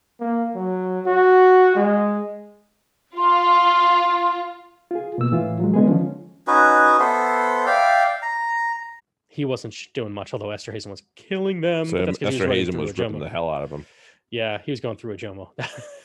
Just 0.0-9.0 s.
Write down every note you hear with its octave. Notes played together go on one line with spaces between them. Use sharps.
A#3
F#3
F#4
G#3
F4 C6
F4 G#4
B2 A#3 E6
A2 E3 F4
F#3 G#3
D3 G#3 B3 G#4
D#3 F3 C#4
C#4 D#4 F#4 B4
B3 A4 C5 E5
D5 E5 F5 G5
A#5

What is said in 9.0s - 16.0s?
he wasn't doing much. Although Esterhuizen was killing them. So that's Esther running Hazen was ripping the hell out of him. Yeah, he was going through a Jomo.